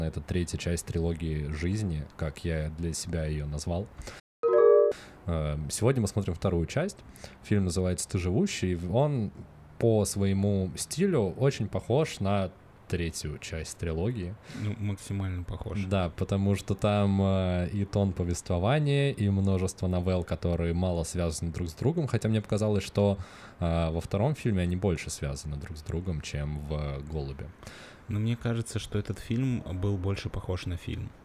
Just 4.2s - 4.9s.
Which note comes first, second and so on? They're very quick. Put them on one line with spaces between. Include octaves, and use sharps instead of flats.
A#4 F#4 D5 G#4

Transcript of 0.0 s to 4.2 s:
Это третья часть трилогии «Жизни», как я для себя ее назвал.